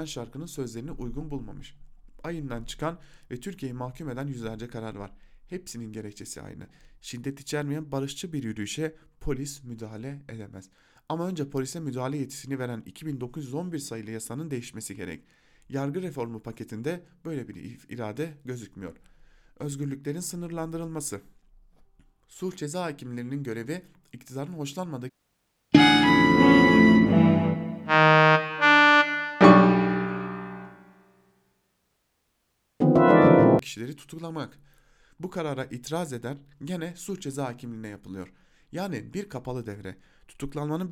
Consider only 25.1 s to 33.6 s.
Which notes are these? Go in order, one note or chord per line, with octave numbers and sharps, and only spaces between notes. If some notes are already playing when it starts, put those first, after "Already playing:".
A1 D3 D4 G#4 F#5
F2 B5
B3 C#4
A3
G2 E3 A3
D#3
D4
B1 G3 D4 C#6
D3 D#3 F3 B3 C4
C#4 F4 B4 E5
E3 F3 G#3 D#4 A4 D5
C#3 E3 F3 G3 A#3
A#2 G#3 C4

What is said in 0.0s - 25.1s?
şarkının sözlerini uygun bulmamış. Ayından çıkan ve Türkiye'yi mahkum eden yüzlerce karar var. Hepsinin gerekçesi aynı. Şiddet içermeyen barışçı bir yürüyüşe polis müdahale edemez. Ama önce polise müdahale yetisini veren 2911 sayılı yasanın değişmesi gerek. Yargı reformu paketinde böyle bir irade gözükmüyor. Özgürlüklerin sınırlandırılması, Sulh ceza hakimlerinin görevi iktidarın hoşlanmadığı